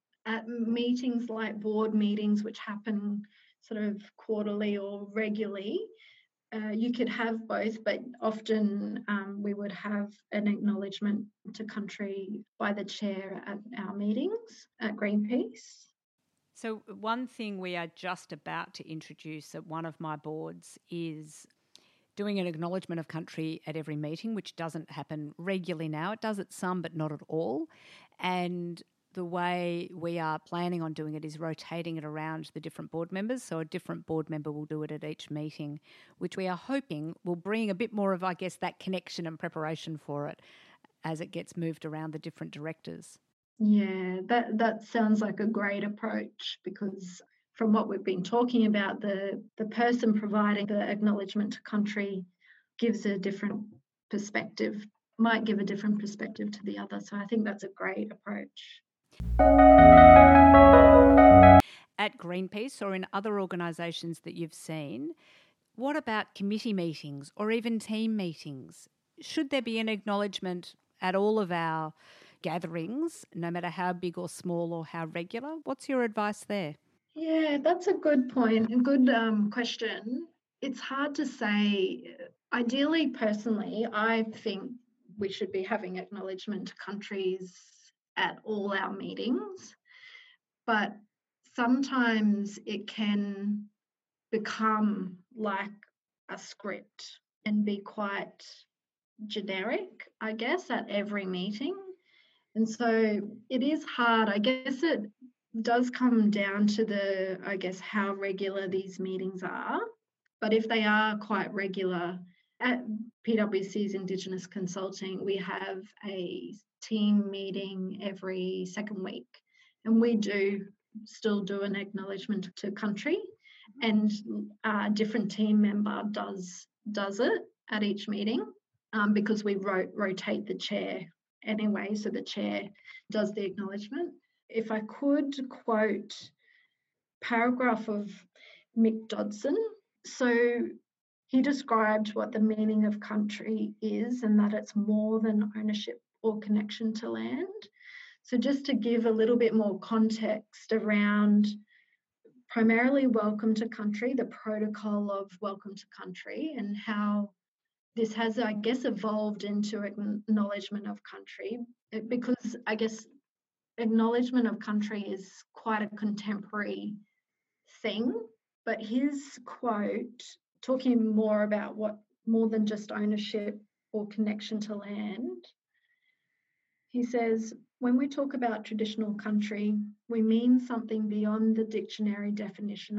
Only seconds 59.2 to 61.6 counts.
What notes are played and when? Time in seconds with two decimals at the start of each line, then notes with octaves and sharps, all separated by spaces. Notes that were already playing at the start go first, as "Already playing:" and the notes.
Already playing: A#1
59.39 C#4 D#5 F#5
59.59 D#5 F#5
59.71 E5
59.78 E2 D#5 F#5
59.92 E5
59.97 D#5 F#5
60.16 C#4 E5 G#5
60.35 E5 G#5
60.54 B1 C#5 E5
60.73 B4 D#5
60.93 C#4
61.10 E5
61.17 D#5 F#5
61.31 F#2
61.43 E5 G#5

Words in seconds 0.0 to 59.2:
At meetings like board meetings, which happen sort of quarterly or regularly, uh, you could have both, but often um, we would have an acknowledgement to country by the chair at our meetings at Greenpeace. So, one thing we are just about to introduce at one of my boards is doing an acknowledgement of country at every meeting, which doesn't happen regularly now. It does at some, but not at all. And the way we are planning on doing it is rotating it around the different board members. So a different board member will do it at each meeting, which we are hoping will bring a bit more of, I guess, that connection and preparation for it as it gets moved around the different directors. Yeah, that that sounds like a great approach because from what we've been talking about, the the person providing the acknowledgement to country gives a different perspective, might give a different perspective to the other. So I think that's a great approach